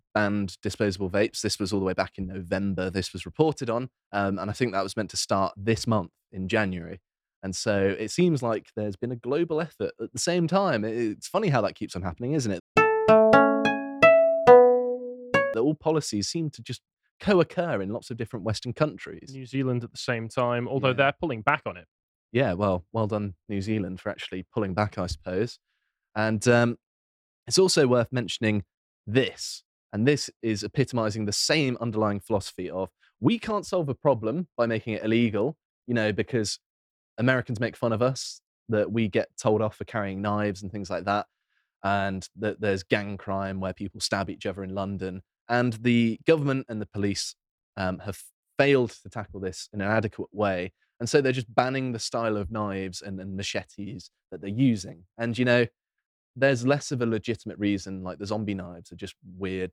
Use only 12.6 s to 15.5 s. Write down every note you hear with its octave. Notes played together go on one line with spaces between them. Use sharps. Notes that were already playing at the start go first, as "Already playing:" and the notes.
A4
A3
C#4
G#5
E5
B3
C#5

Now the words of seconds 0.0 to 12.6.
banned disposable vapes. This was all the way back in November. This was reported on, um, and I think that was meant to start this month in January. And so it seems like there's been a global effort at the same time. It's funny how that keeps on happening, isn't it?